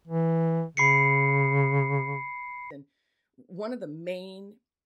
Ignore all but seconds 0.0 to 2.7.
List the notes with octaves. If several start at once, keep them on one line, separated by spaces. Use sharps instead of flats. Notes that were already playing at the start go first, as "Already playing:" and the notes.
E3
C#3 B5 C7 C#7